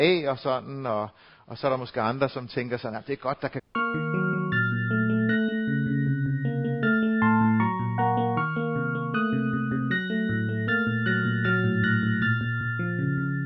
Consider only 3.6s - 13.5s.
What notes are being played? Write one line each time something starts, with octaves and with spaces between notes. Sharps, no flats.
A#3 C#6 F6
D#3
F#3
F#3
A#2 F6 A6
A#2
A3
A3
A3 F#6 A#6
A3
C#3
C#3
C3
C3
A#3
A#3
A3 F6 A6
A3
A2 A5 C6
A2
F#3 A#5 C#6
A#2
A#3 F#5 A#5
A#3
D#3 C#6 F6
A#3
C3
A#3
A3 D#6 F#6
C3
C3
C3
F#3 F#6 A#6
A3
A2
A3
A#3 F6 A6
A#2
F#3 F#6 A#6
A#2
F#3 F6 A6
A2
A2 F#6 A#6
A2
A#2 F6 A6
A#2
A#2
F3
C#3
C#3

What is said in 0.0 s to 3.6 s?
af og sådan, og, og så er der måske andre, som tænker sådan, at det er godt, der kan